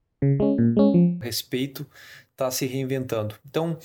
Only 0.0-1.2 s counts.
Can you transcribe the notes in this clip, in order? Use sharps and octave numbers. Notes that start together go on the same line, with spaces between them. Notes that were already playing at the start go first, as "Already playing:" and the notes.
C#3
G#3 C#4
A#2
G#3 C#4
F3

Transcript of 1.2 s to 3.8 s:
respeito está se reinventando. Então,